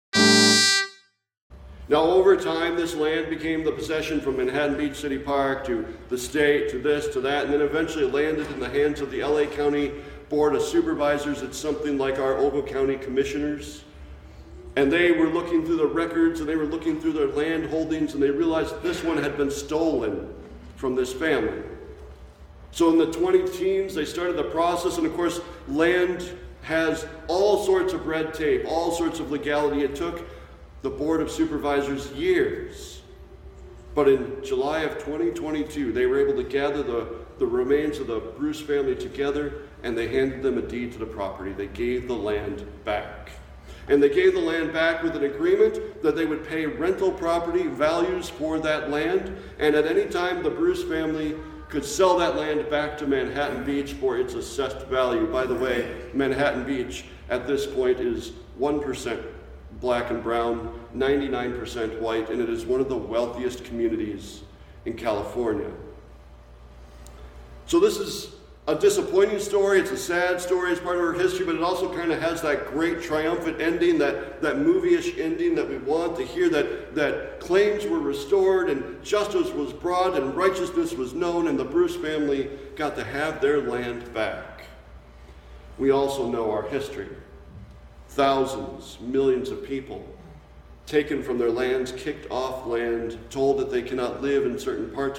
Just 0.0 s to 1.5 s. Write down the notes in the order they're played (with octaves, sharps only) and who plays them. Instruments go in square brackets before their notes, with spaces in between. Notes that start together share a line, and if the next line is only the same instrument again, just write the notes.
[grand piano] A2 G3 D4 [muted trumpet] G4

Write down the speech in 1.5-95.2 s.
Now, over time, this land became the possession from Manhattan Beach City Park to the state, to this, to that, and then eventually landed in the hands of the LA County Board of Supervisors. It's something like our Ogle County Commissioners. And they were looking through the records and they were looking through their land holdings and they realized this one had been stolen from this family. So in the 20 teens, they started the process, and of course, land has all sorts of red tape, all sorts of legality. It took the Board of Supervisors years. But in July of 2022, they were able to gather the, the remains of the Bruce family together and they handed them a deed to the property. They gave the land back. And they gave the land back with an agreement that they would pay rental property values for that land. And at any time the Bruce family could sell that land back to Manhattan Beach for its assessed value. By the way, Manhattan Beach at this point is 1% black and brown, 99% white, and it is one of the wealthiest communities in California. So, this is a disappointing story. It's a sad story. It's part of our history, but it also kind of has that great triumphant ending, that, that movie-ish ending that we want to hear, that, that claims were restored and justice was brought and righteousness was known and the Bruce family got to have their land back. We also know our history. Thousands, millions of people taken from their lands, kicked off land, told that they cannot live in certain parts